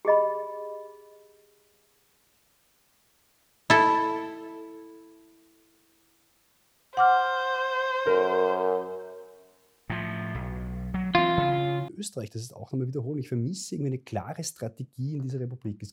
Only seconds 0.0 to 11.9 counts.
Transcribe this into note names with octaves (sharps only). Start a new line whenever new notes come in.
G4 G#4 D#5 B5
E4 A4
C5 F#5 D6 F6
F#2 A#4
A2 F3
B1
F#3
E3 C4 F4
C#3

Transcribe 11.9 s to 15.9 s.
Österreich, das ist auch nochmal wiederholen, ich vermisse irgendwie eine klare Strategie in dieser Republik. Es